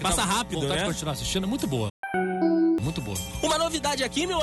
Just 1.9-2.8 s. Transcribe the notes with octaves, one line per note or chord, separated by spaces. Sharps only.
G5
F#3 F#5
E4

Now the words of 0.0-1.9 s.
que passa dá rápido, vontade né? de continuar assistindo. Muito boa,